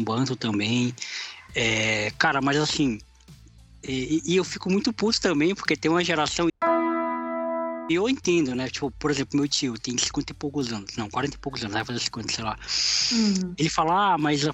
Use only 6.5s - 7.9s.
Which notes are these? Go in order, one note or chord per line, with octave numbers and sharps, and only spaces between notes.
B3 E4